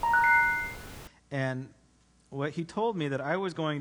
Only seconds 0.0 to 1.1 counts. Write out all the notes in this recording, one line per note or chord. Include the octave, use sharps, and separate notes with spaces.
A#5
F#6
C7